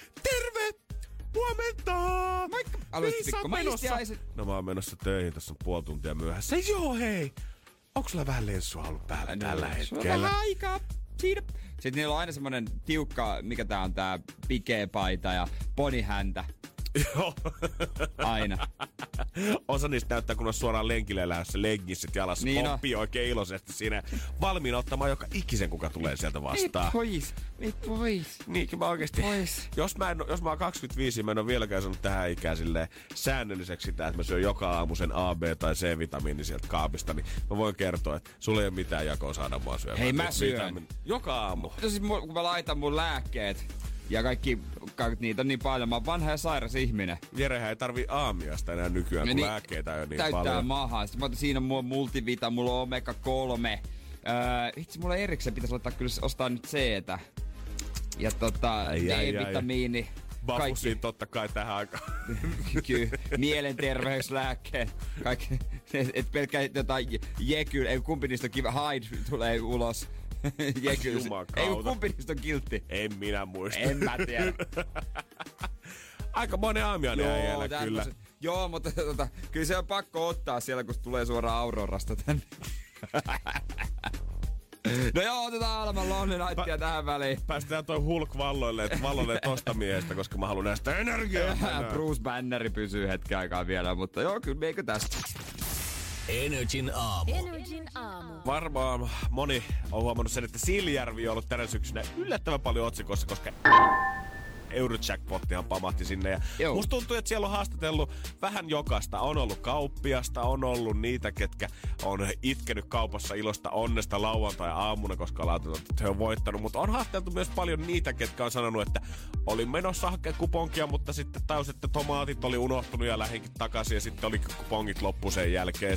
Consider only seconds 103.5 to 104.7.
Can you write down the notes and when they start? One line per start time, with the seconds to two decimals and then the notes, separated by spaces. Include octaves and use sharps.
103.65 A6
103.72 C6
103.79 G5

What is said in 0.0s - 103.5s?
Terve! Huomenta! Moikka! Oot menossa? maistiaiset. No mä oon menossa töihin, tässä on puoli tuntia myöhässä. Joo hei! Onko sulla vähän lenssua ollut päällä tällä Se on hetkellä? vähän aikaa. Siinä. Sitten niillä on aina semmonen tiukka, mikä tää on tää pikeepaita ja ponihäntä. Joo. Aina. Osa niistä näyttää, kun on suoraan lenkille lähdössä leggissit jalassa. Niin Niin pomppii oikein iloisesti siinä. Valmiina ottamaan joka ikisen, kuka tulee sieltä Ei vastaan. pois. Ei pois. Niinkin mä oikeesti. Pois. Jos mä, en, jos mä oon 25 ja mä en ole vieläkään saanut tähän ikään silleen säännölliseksi sitä, että mä syön joka aamu sen A, B tai C-vitamiini sieltä kaapista, niin mä voin kertoa, että sulla ei ole mitään jakoa saada mua syömään. Hei, mä syön. Joka aamu. No siis kun mä laitan mun lääkkeet Ja kaikki, kaikki niitä on niin paljon. Mä oon vanha ja sairas ihminen. Jerehän ei tarvi aamiasta enää nykyään, kun niin, lääkkeitä on niin täyttää paljon. mahaa. Sitten mä siinä on mulla multivita, mulla on omega 3. Öö, itse mulla erikseen pitäisi laittaa kyllä ostaa nyt C-tä. Ja tota, D-vitamiini. Bafusiin totta kai tähän aikaan. Kyllä, mielenterveyslääkkeen. Kaikki, et pelkkä jotain jekyl, ei kumpi niistä kiva, Hyde tulee ulos. jekyl. Ei kumpi niistä on kiltti. En minä muista. En mä tiedä. Aika monen aamiainen Joo, kyllä. Joo, mutta tota, kyllä se on pakko ottaa siellä, kun tulee suoraan Aurorasta tänne. No joo, otetaan Alman Lonely Nightia tähän väliin. Päästetään toi Hulk valloille, valloille tosta miehestä, koska mä haluan näistä energiaa. Bruce Banneri pysyy hetken aikaa vielä, mutta joo, kyllä meikö tästä. Energin aamu. Energin aamu. Varmaan moni on huomannut sen, että Siljärvi on ollut tänä syksynä yllättävän paljon otsikossa, koska